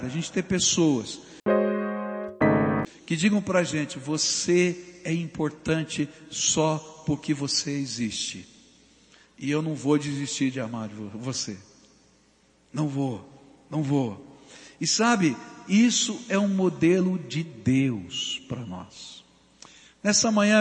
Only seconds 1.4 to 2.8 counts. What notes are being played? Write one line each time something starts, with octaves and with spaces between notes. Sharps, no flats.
G#3 F#4 C5 C#5 D#5
G#1 C#3 A3 D#4 D#5 B6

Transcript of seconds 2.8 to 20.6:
que digam para a gente, você é importante só porque você existe. E eu não vou desistir de amar você. Não vou, não vou. E sabe, isso é um modelo de Deus para nós. Nessa manhã